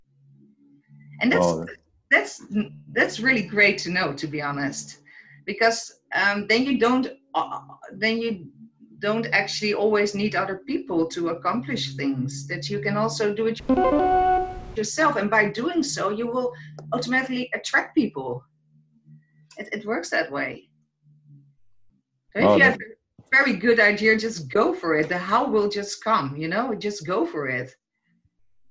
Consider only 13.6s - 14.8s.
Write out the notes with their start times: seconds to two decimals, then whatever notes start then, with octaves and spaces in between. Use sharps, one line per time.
13.69 C4
13.77 F#4
13.84 C5
13.92 D4
13.99 F#4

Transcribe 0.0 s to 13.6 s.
And that's oh. that's that's really great to know to be honest because um, then you don't uh, then you don't actually always need other people to accomplish things that you can also do it